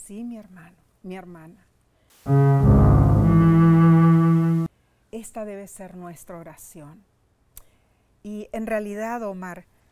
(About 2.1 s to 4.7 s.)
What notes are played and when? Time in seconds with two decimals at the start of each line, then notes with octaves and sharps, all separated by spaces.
2.28 C#3
2.62 G#1 C#2
3.21 E3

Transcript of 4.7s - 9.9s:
Esta debe ser nuestra oración. Y en realidad, Omar,